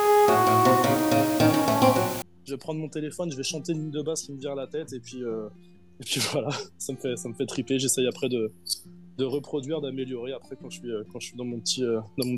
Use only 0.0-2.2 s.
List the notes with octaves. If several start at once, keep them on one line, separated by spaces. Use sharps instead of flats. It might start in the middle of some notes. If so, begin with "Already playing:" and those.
Already playing: G#4
A2 F#4
A2
C3
C#3 D#4
C#3
D#3 C#4
D#3
A3
C4
F#3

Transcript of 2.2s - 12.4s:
je vais prendre mon téléphone, je vais chanter une ligne de basse qui me vient à la tête et puis, euh, et puis voilà, ça me fait, ça me fait triper. J'essaye après de, de reproduire, d'améliorer après quand je suis, quand je suis dans, mon petit, dans mon